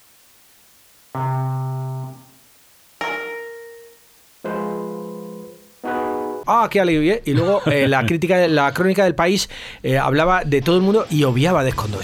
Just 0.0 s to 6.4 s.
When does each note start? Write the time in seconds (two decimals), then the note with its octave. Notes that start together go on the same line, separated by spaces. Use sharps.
1.15 C3
3.01 A#4
4.44 F3 G#3 B4 C5
5.84 B3 D#4 F#4 G#4 B4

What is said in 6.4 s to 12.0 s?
ah, qué alegría. Y luego eh, la crítica, la crónica del país eh, hablaba de todo el mundo y obviaba de escondo.